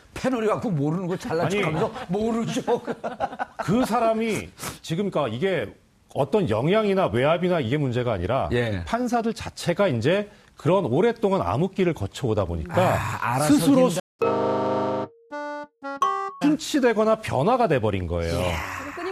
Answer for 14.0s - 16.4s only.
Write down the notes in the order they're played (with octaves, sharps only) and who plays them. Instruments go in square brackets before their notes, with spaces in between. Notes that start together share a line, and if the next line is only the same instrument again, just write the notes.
[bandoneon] G#2 C3 [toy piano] A#4
[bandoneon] D4
C#4
[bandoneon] G4 [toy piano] C#6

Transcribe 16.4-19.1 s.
순치되거나 변화가 돼버린 거예요. 끊임